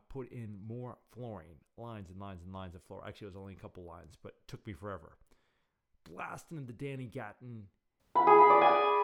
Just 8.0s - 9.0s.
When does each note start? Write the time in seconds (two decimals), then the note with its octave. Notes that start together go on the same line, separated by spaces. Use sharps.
8.15 B5
8.27 G#4
8.38 B5
8.50 D5
8.61 G#5